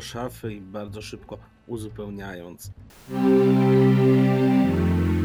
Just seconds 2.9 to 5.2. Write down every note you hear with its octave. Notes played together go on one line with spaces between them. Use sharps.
C3 G3 C4 G4
F2 D#3 A3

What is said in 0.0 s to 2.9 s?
szafy i bardzo szybko uzupełniając